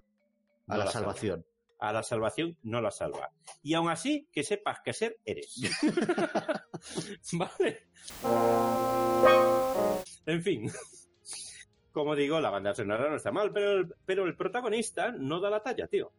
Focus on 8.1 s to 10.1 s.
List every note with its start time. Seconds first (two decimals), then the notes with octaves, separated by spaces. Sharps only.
8.24 A#2 C4
8.78 A#2
9.23 C5 D#5 C#6
9.74 B1 F#3 G#3